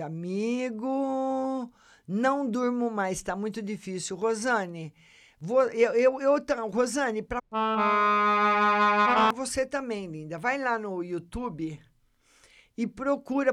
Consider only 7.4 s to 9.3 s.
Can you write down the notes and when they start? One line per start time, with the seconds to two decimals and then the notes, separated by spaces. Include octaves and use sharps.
7.53 A3
7.77 G#3
9.07 B3
9.15 A3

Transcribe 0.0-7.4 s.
amigo. Não durmo mais, está muito difícil. Rosane, vou, eu, eu, eu, Rosane, para